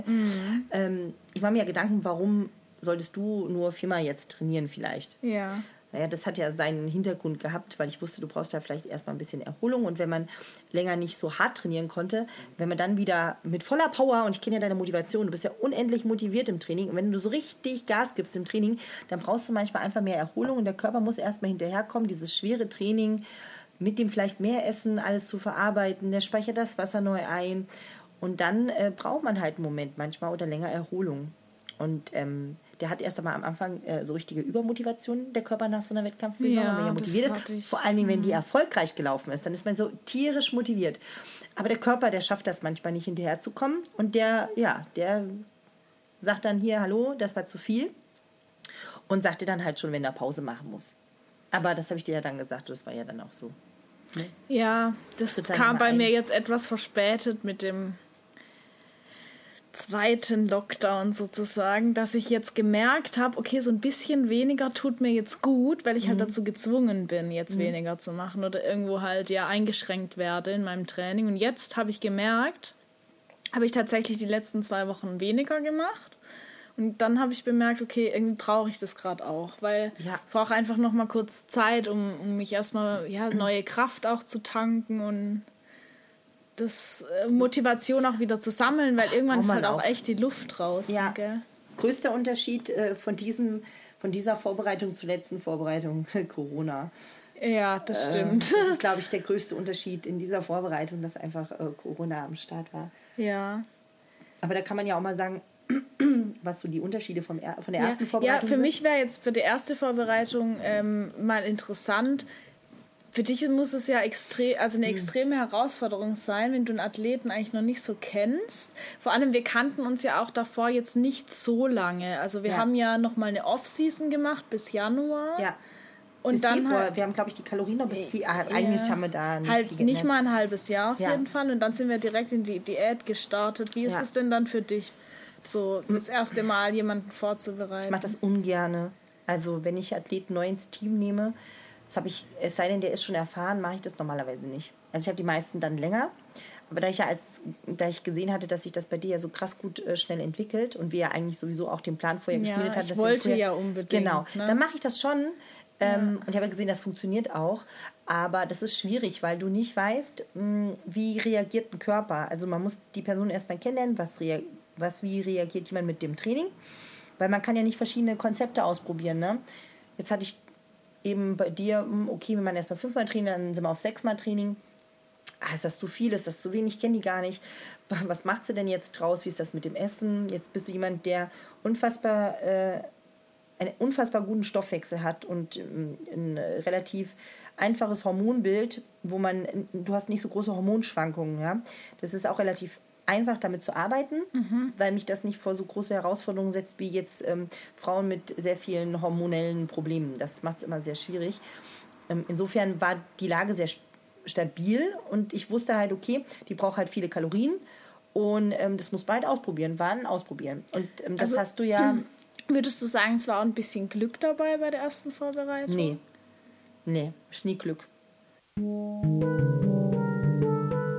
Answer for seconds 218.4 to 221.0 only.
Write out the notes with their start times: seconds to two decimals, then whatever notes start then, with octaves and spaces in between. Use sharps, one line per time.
218.57 G#3
219.03 D#3
219.21 B4
219.39 C#3
219.62 G3
219.93 A#4
220.23 D3
220.42 A4
220.71 B4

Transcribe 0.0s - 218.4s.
Mhm. Ähm, ich mache mir ja Gedanken, warum solltest du nur viermal jetzt trainieren vielleicht? Ja. Naja, das hat ja seinen Hintergrund gehabt, weil ich wusste, du brauchst ja vielleicht erstmal ein bisschen Erholung. Und wenn man länger nicht so hart trainieren konnte, wenn man dann wieder mit voller Power, und ich kenne ja deine Motivation, du bist ja unendlich motiviert im Training, und wenn du so richtig Gas gibst im Training, dann brauchst du manchmal einfach mehr Erholung und der Körper muss erstmal hinterherkommen, dieses schwere Training mit dem vielleicht mehr Essen, alles zu verarbeiten, der speichert das Wasser neu ein. Und dann äh, braucht man halt einen Moment manchmal oder länger Erholung. Und ähm, der hat erst einmal am Anfang äh, so richtige Übermotivation, der Körper nach so einer Wettkampfsaison, ja, wenn man ja motiviert ist. Ich. Vor allen Dingen, wenn die mhm. erfolgreich gelaufen ist, dann ist man so tierisch motiviert. Aber der Körper, der schafft das manchmal nicht hinterherzukommen und der, ja, der sagt dann hier, hallo, das war zu viel und sagt dir dann halt schon, wenn er Pause machen muss. Aber das habe ich dir ja dann gesagt, das war ja dann auch so. Ne? Ja, das kam bei ein. mir jetzt etwas verspätet mit dem zweiten Lockdown sozusagen, dass ich jetzt gemerkt habe, okay, so ein bisschen weniger tut mir jetzt gut, weil ich halt mhm. halt dazu gezwungen bin, jetzt mhm. weniger zu machen oder irgendwo halt ja eingeschränkt werde in meinem Training. Und jetzt habe ich gemerkt, habe ich tatsächlich die letzten zwei Wochen weniger gemacht. Und dann habe ich bemerkt, okay, irgendwie brauche ich das gerade auch, weil ja. ich brauche einfach noch mal kurz Zeit, um, um mich erstmal ja, neue Kraft auch zu tanken und das äh, Motivation auch wieder zu sammeln, weil irgendwann ist halt auch, echt die Luft raus. Ja. Gell? Größter Unterschied äh, von diesem, von dieser Vorbereitung zur letzten Vorbereitung Corona. Ja, das stimmt. Äh, das ist, glaube ich, der größte Unterschied in dieser Vorbereitung, dass einfach Corona am Start war. Ja. Aber da kann man ja auch mal sagen, was so die Unterschiede vom, von der ersten ja, Vorbereitung sind. Ja, für sind. mich wäre jetzt für die erste Vorbereitung ähm, mal interessant, für dich muss es ja extrem, also eine hm. extreme Herausforderung sein, wenn du einen Athleten eigentlich noch nicht so kennst. Vor allem, wir kannten uns ja auch davor jetzt nicht so lange. Also wir ja. haben ja noch mal eine Off-Season gemacht bis Januar. Ja. Und bis dann Februar. Halt, wir haben, glaube ich, die Kalorien noch bis äh, viel. Ah, eigentlich haben wir da nicht halt nicht mal ein halbes Jahr auf ja. jeden Fall. Und dann sind wir direkt in die Diät gestartet. Wie ist es denn dann für dich, so das erste Mal jemanden vorzubereiten? Ich mache das ungerne. Also wenn ich Athleten neu ins Team nehme, das habe ich, es sei denn, der ist schon erfahren, mache ich das normalerweise nicht. Also ich habe die meisten dann länger. Aber da ich ja als, da ich gesehen hatte, dass sich das bei dir ja so krass gut äh, schnell entwickelt und wir ja eigentlich sowieso auch den Plan vorher ja, gespielt hatten. Ich wollte vorher, ja unbedingt. Genau. Ne? Dann mache ich das schon. Ähm, ja. Und ich habe ja gesehen, das funktioniert auch. Aber das ist schwierig, weil du nicht weißt, mh, hm, wie reagiert ein Körper. Also man muss die Person erstmal kennenlernen, was, was wie reagiert jemand mit dem Training. Weil man kann ja nicht verschiedene Konzepte ausprobieren. Ne? Jetzt hatte ich eben bei dir, hm, okay, wenn man erst mal fünfmal Training, dann sind wir auf sechsmal Training. ah, ist das zu viel, ist das zu wenig, ich kenne die gar nicht. Was macht sie denn jetzt draus? Wie ist das mit dem Essen? Jetzt bist du jemand, der unfassbar, äh, einen unfassbar guten Stoffwechsel hat und ähm, ein relativ einfaches Hormonbild, wo man, du hast nicht so große Hormonschwankungen, ja. Das ist auch relativ einfach damit zu arbeiten, mhm. weil mich das nicht vor so große Herausforderungen setzt wie jetzt ähm, Frauen mit sehr vielen hormonellen Problemen. Das macht es immer sehr schwierig. Ähm, insofern war die Lage sehr stabil und ich wusste halt, okay, die braucht halt viele Kalorien und ähm, das muss bald ausprobieren. Wann ausprobieren? Und ähm, das also, hast du ja. Würdest du sagen, es war auch ein bisschen Glück dabei bei der ersten Vorbereitung? Nee. Nee, ist nie Glück.